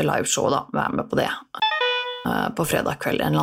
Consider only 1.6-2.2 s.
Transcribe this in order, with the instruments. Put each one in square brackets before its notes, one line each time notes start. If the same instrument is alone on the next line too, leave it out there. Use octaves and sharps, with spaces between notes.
[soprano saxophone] A5
D#5
B4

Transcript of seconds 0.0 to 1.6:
liveshowet, da. Være med på det